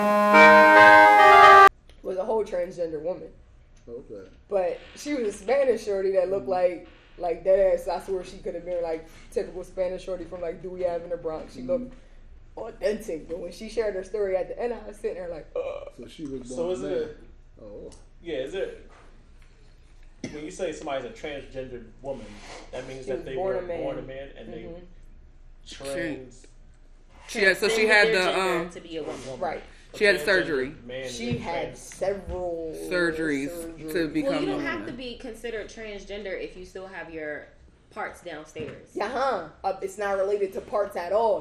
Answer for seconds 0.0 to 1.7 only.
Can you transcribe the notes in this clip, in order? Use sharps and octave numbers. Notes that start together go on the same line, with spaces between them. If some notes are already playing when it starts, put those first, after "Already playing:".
Already playing: G#3
D#4 A#4
G#4 C5
G4 D#5
F5
D#5